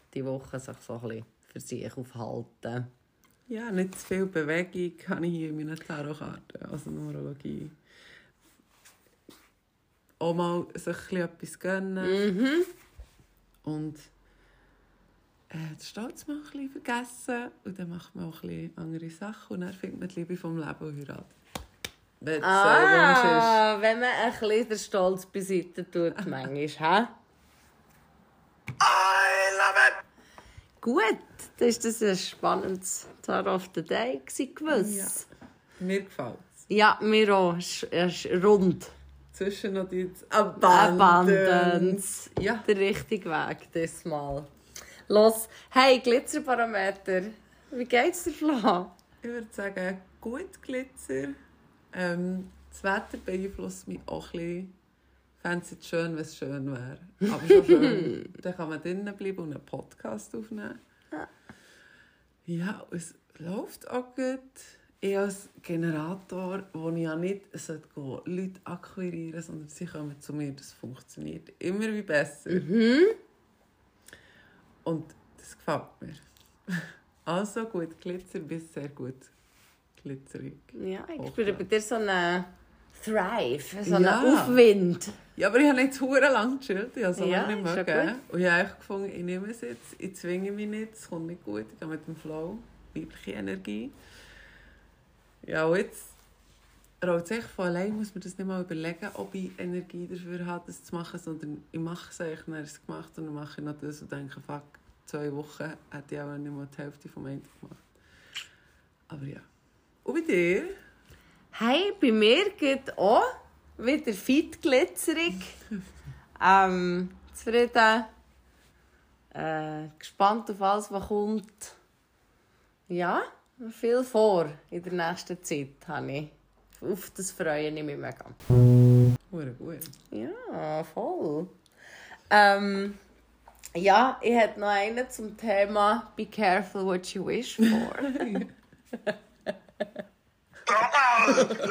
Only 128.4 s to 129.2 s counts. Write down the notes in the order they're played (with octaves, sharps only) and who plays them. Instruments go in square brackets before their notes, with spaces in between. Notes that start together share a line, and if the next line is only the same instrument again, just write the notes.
[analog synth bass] B2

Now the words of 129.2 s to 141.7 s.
Hure gut. Ja, voll. Ähm, ja, ich hätte noch einen zum Thema Be careful what you wish for.